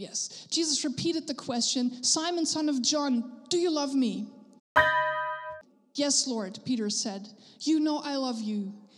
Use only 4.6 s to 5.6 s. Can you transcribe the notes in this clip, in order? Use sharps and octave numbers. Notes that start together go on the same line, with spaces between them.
D#5 B5 G6 A6 A#6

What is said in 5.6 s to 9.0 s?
Yes, Lord, Peter said. You know I love you.